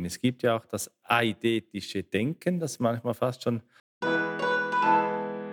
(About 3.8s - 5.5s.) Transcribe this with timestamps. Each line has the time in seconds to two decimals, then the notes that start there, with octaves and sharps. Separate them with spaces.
4.02 E3 G#3 B3 E4 B4
4.39 C#5
4.42 B4
4.72 B4
4.82 E3 G#3 B3 E4 A4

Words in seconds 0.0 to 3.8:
Es gibt ja auch das eidetische Denken, das manchmal fast schon